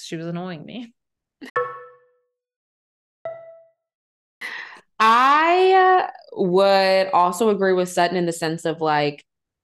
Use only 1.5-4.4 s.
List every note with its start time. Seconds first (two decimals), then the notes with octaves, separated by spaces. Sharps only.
1.56 B4 C#6 E6 A6
3.25 E5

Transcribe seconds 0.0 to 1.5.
She was annoying me.